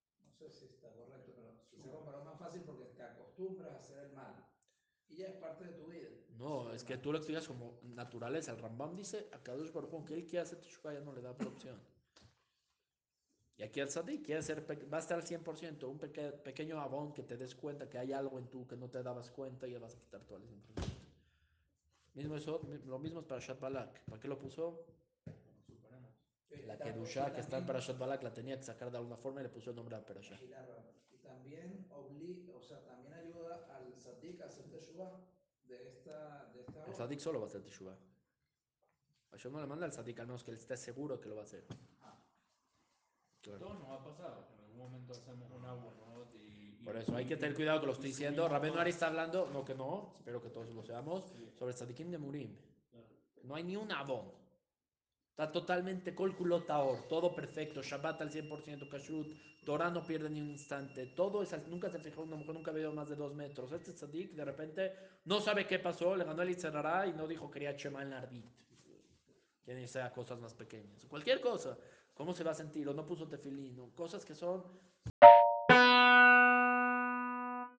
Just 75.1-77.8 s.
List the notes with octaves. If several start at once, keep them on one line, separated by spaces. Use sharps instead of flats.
D5 F5 A#5
B3